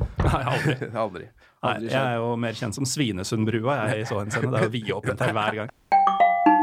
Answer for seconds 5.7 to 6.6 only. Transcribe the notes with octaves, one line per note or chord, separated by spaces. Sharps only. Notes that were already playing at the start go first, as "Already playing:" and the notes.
G5
D6
F5
D#4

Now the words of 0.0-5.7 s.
Nei, aldri. Aldri. Nei, jeg er jo mer kjent som Svinesundbrua, jeg, i så henseende. Det er jo vidåpent her hver gang.